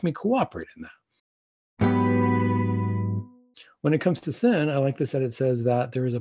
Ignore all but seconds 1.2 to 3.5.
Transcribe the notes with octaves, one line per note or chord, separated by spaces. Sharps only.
G#2 F#3 B3 G4 B4